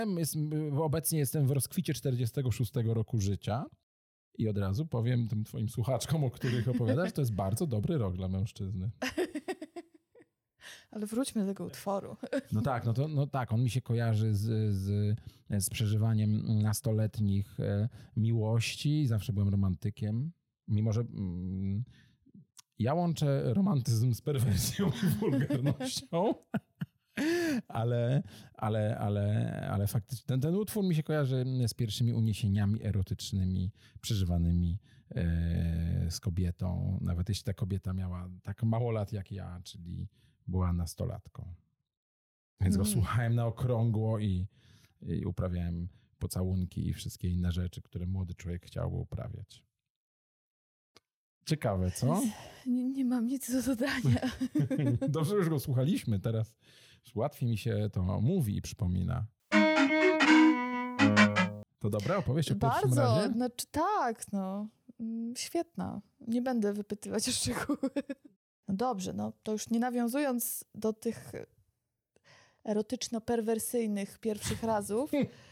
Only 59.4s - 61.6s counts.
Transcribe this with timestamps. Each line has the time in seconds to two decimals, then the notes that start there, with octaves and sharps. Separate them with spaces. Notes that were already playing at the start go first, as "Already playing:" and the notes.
59.53 G#3 D#4
59.77 C#4
59.89 D#4
60.01 F#4
60.20 C#4
60.26 B3 D#4
60.99 G#2 C#4
61.17 G#3
61.36 F#3